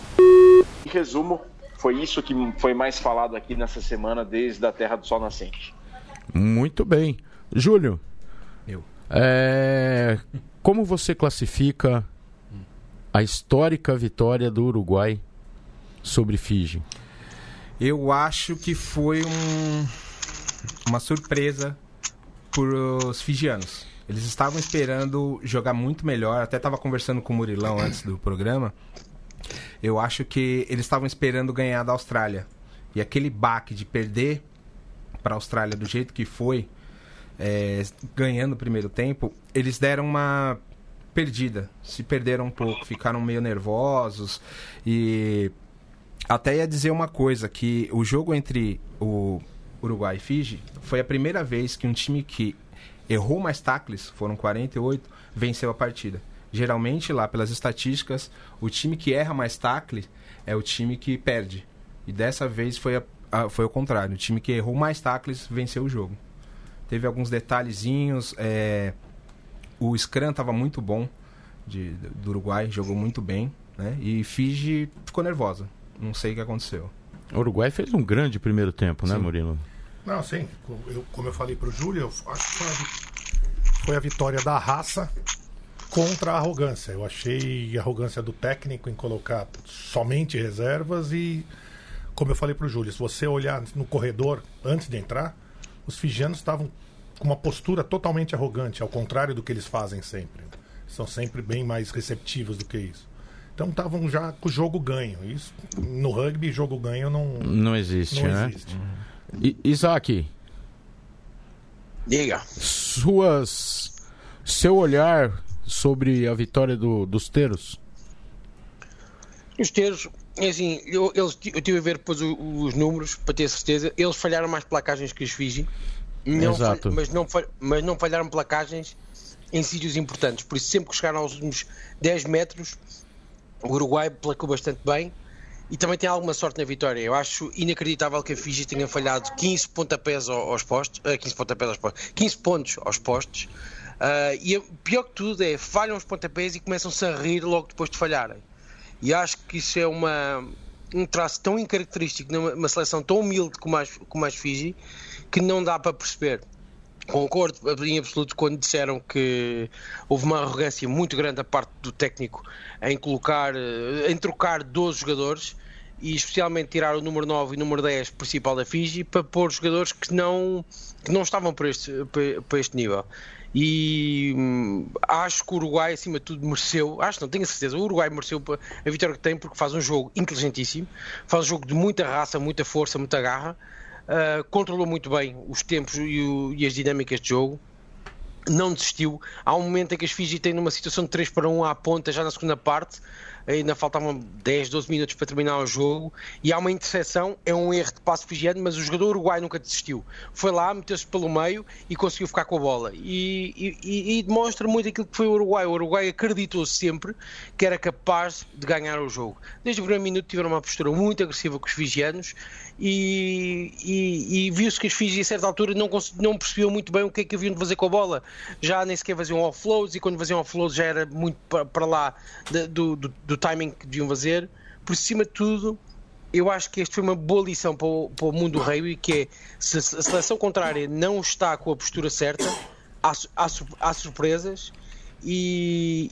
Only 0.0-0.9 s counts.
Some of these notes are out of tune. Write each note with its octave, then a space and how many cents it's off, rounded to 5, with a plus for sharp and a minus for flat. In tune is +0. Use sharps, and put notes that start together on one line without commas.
F#4 -10